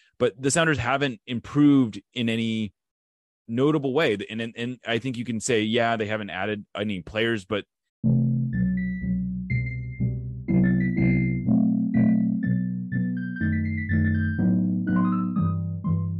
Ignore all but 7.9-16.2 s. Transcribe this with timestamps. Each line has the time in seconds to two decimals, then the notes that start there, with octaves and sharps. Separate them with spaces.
8.04 C3 E3 A3
8.53 C2 B2 F#3 A6
8.77 B6
9.01 C2 B2 F#3
9.50 C2 B2 G3 C7
9.66 C7
9.99 C2 B2 G3
10.48 C2 C3 F#3 B3 E4 C7
10.64 A6
10.80 B6
10.96 C2 C3 F#3 B3 E4 C7
11.45 B2 F#3 A3 C4
11.94 B2 F#3 A3 C4 B6
12.43 B2 F#3 B3 A6
12.92 B2 F#3 B3 A6
13.17 G6
13.36 G6
13.41 F#2 D#3 A3 D#4 A6
13.52 B6
13.65 C7
13.77 B6
13.89 F#2 D#3 A3 D#4 A6
14.04 A6
14.14 G6
14.38 A2 F#3 B3 D#4
14.87 A2 F#3 B3 D#4 F#6
14.96 C6
15.05 D#6
15.12 E6
15.36 G2 E3 G3 D#6
15.84 G2 E3 G3 C6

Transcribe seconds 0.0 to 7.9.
but the Sounders haven't improved in any notable way. And, and and I think you can say, yeah, they haven't added any players, but